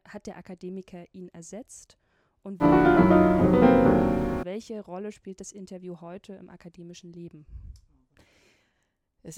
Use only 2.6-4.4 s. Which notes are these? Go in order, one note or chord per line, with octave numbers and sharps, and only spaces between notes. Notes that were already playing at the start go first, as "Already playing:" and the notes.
Already playing: D#2 D3 F3 D4 E4
F#4
F4
F#2 D#3 F#3 E4
D#4 F4
F2 C3 D#3 F#3
B3
A#3 C4
D#2 D3 F#3